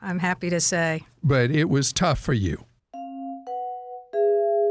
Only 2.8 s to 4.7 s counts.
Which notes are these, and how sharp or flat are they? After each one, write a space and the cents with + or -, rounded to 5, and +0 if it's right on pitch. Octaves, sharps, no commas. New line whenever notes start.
C4 +45 F5 +0
B4 +0 F#5 +0
G#4 -20 B4 +15 E5 +40